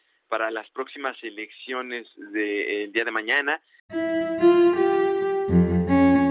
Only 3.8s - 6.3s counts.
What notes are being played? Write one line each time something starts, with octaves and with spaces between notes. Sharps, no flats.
E4
F4
G4
F2
C#4